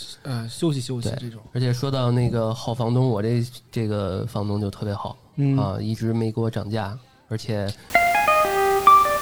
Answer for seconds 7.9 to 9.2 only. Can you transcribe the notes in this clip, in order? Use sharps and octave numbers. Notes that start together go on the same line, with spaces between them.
F5
G#5
D#5
G4
D6
D5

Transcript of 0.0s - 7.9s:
呃休息休息这种，而且说到那个好房东，我这这个房东就特别好嗯，啊，一直没给我涨价，而且